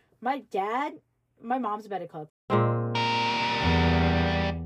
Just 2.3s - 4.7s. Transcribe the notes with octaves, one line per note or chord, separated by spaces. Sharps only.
A#2 G#3 C4
G3 A#4
E2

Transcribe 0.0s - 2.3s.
My dad, my mom's a better cook.